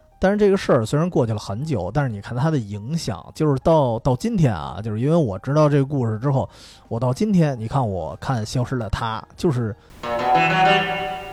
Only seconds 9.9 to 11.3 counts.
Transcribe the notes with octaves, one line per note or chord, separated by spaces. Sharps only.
A#2
B2
E3
F#3
G3